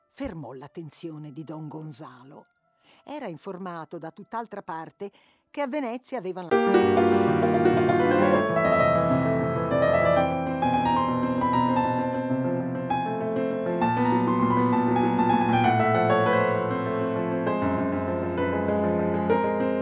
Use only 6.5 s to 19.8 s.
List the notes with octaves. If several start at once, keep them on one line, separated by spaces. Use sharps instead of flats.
A#3 G4
G3
F#4
G2
A#3 F4
G3
D#3
A#3 F4
F4
G2
F#4
D#3 F4
D#3 F4
B4
G2
C5
G3 C#5
A3 C#5
E3
E5
F2 D#5
E5
C3 D#5
E3
C3
A3
C3
E3
C3 D5
D#5
F2
E5
E3 D5
C4 G5
C4
C4
B2 G#5
G#5
C4
A#5
C4 C6
B2
C4
C4 B5
B2 A#5
C4
A5
B2
C4
C4
C3
F3
F3
C4
C4 G#5
A3
A3
C4
C4
F3
A#2 A5
B3
A#5
F#3
F#3 C6
A#2 C6
B5
B3
A#2 A5
F#3
G#5
F#3
A#2 A5
G#5
A#2
G#5
A#2 G5
A2 F#5
A3 E5
F3 F#5
A3 C#5
A3 B4
C5
A3
F3
C4
A3
C4
F3
C4
G#3 C5
F#2
F#2
F#2
F3
F3
F#2 B4
G#3
G#3
F3
F3
G#3
C4 A#4
G#3
C4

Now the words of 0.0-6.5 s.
fermò l'attenzione di don Gonzalo. Era informato da tutt'altra parte che a Venezia avevano